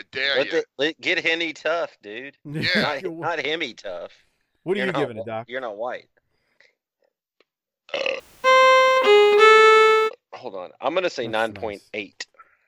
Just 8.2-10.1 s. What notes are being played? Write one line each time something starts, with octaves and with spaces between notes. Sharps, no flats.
C5
G#4
A4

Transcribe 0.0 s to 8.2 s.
I dare Let you. the, let, get Henny tough, dude. Yeah. Not, not Hemi tough. What are You're you not giving it, Doc? You're not white. Uh,